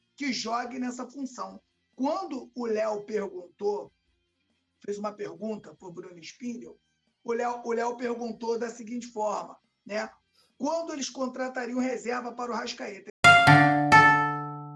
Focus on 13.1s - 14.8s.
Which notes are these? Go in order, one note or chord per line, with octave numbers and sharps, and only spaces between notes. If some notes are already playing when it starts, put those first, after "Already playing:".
F5
D3
A4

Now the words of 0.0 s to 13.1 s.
que jogue nessa função. Quando o Léo perguntou fez uma pergunta para o Bruno Spindel, o Léo, o Léo perguntou da seguinte forma, né? Quando eles contratariam reserva para o Rascaeta?